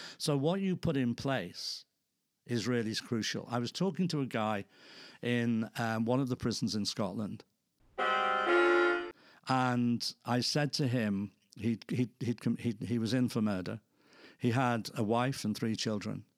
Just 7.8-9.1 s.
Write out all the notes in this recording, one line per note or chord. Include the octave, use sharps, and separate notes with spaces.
G3 G#3 C4 F#4 G4
D3 C#4 F4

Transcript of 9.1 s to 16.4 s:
and I said to him, he he he he was in for murder. He had a wife and three children.